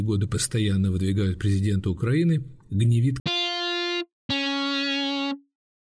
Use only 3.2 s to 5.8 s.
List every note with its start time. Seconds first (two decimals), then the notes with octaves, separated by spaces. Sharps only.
3.27 F4
4.30 C#4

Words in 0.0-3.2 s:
годы постоянно выдвигают президента Украины, гневит